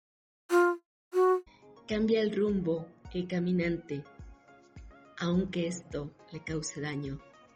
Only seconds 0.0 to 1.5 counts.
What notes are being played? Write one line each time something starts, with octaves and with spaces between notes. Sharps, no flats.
F4
F#4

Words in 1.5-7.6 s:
Cambia el rumbo el caminante, aunque esto le cause daño.